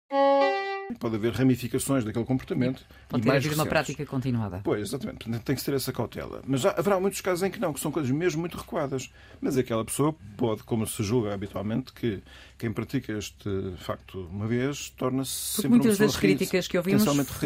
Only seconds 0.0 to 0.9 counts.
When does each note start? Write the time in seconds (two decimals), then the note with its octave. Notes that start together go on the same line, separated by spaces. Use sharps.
0.12 C#4
0.41 G4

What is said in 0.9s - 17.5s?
e pode haver ramificações daquele comportamento. Pode e ter mais havido uma prática continuada. Pois, exatamente. Portanto, tem que ter essa cautela. Mas já haverá muitos casos em que não, que são coisas mesmo muito recuadas. Mas aquela pessoa pode, como se julga habitualmente, que quem pratica este facto uma vez torna-se sempre muitas das críticas que ouvimos